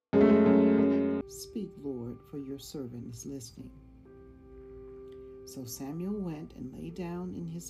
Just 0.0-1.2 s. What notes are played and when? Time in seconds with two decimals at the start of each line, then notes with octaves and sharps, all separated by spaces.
0.13 F#2 G#3
0.21 A3
0.29 G#3
0.46 F#2
0.78 F#2